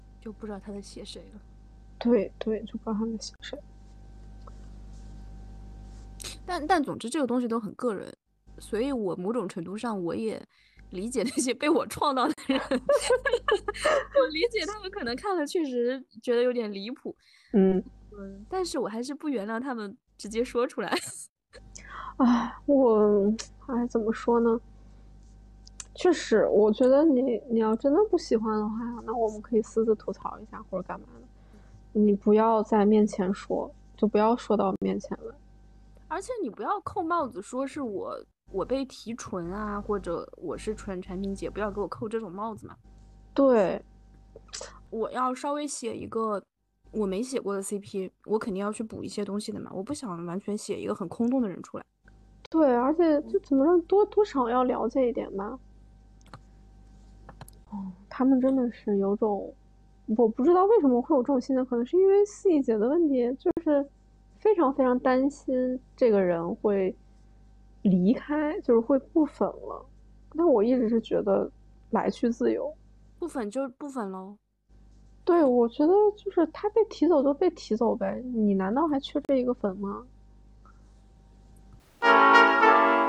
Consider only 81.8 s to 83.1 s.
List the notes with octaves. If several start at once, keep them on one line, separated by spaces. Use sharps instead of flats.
A3 C#4 E4 G4 A#4
A#4
A#3 C#4 E4 G4 A4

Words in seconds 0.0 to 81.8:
就不知道他在写谁了。对对，就不知道他在写谁。但但总之，这个东西都很个人，所以我某种程度上我也理解那些被我创到的人。我理解他们可能看了确实觉得有点离谱，嗯嗯，但是我还是不原谅他们直接说出来。哎，我哎怎么说呢？确实，我觉得你你要真的不喜欢的话，那我们可以私自吐槽一下或者干嘛的。你不要在面前说，就不要说到面前来。而且你不要扣帽子，说是我我被提纯啊，或者我是纯产品姐，不要给我扣这种帽子嘛。对，我要稍微写一个 我没写过的 CP，我肯定要去补一些东西的嘛。我不想完全写一个很空洞的人出来。对，而且就怎么让，多多少要了解一点吧。哦，他们真的是有种。我不知道为什么会有这种心情，可能是因为细节的问题，就是非常非常担心这个人会离开，就是会不粉了。但我一直是觉得来去自由，不粉就不粉喽。对，我觉得就是他被提走就被提走呗，你难道还缺这一个粉吗？